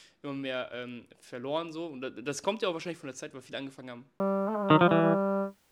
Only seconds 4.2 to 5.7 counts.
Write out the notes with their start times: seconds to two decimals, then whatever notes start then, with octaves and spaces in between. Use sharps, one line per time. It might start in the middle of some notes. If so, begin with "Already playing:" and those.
Already playing: G3
4.48 A3
4.56 G#3
4.63 G3
4.70 D#3 F#3
4.81 F3
4.86 E3 G3
5.02 G3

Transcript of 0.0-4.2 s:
immer mehr ähm, verloren so. Und das kommt ja auch wahrscheinlich von der Zeit, weil viele angefangen haben